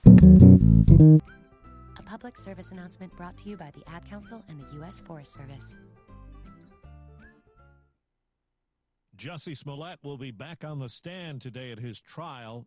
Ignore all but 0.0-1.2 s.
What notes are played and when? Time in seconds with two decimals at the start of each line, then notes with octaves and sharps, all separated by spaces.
0.06 D2 A#2 F#3 B3
0.20 D#2 F#3
0.40 F#2 B2 F#3 C#4
0.61 A1
0.88 F#1 E3
1.00 D#3